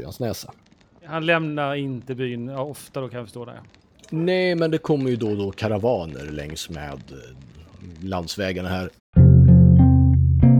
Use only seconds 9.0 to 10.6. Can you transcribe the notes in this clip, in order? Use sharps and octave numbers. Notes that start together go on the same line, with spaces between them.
E2 C3 F3
F3
C4
C3 A#3